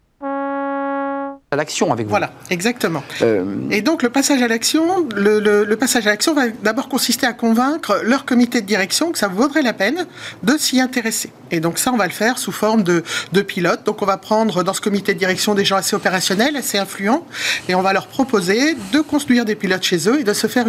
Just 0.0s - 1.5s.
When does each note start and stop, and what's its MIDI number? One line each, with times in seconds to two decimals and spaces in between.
0.23 1.34 61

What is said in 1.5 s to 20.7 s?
à l'action avec vous. Voilà, exactement. Euh, et donc le passage à l'action, le, passage à l'action va d'abord consister à convaincre leur comité de direction que ça vaudrait la peine de s'y intéresser. Et donc ça, on va le faire sous forme de, de pilote. Donc on va prendre dans ce comité de direction des gens assez opérationnels, assez influents, et on va leur proposer de construire des pilotes chez eux et de se faire